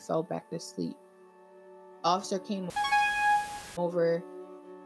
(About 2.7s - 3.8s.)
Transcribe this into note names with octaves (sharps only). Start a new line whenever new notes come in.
G#5
C#6
G#5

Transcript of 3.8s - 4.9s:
over,